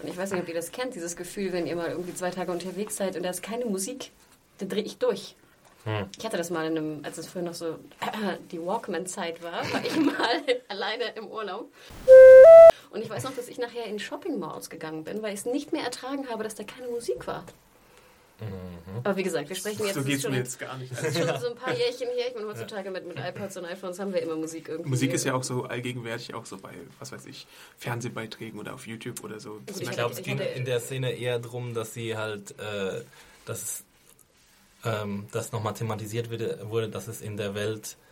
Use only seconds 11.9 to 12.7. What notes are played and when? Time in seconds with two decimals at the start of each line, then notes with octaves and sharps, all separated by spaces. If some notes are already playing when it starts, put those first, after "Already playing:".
12.08 C5
12.44 E5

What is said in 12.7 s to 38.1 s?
Und ich weiß noch, dass ich nachher in Shopping-Malls gegangen bin, weil ich es nicht mehr ertragen habe, dass da keine Musik war. Aber wie gesagt, wir sprechen jetzt, so geht's schon, mir jetzt gar nicht. das ist schon so ein paar Jährchen her. Ich meine, heutzutage mit, mit iPods und iPhones haben wir immer Musik irgendwie. Musik ist ja auch so allgegenwärtig, auch so bei, was weiß ich, Fernsehbeiträgen oder auf YouTube oder so. Das Ich glaube, es ging in der Szene eher darum, dass sie halt, äh, dass es, ähm, das nochmal thematisiert wurde, wurde, dass es in der Welt